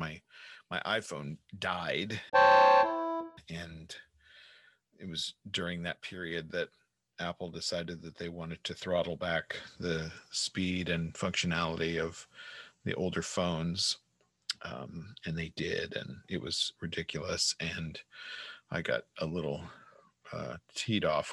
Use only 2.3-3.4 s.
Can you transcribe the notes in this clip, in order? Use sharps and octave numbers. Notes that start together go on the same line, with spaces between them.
C5 C#5 G5 A5
E4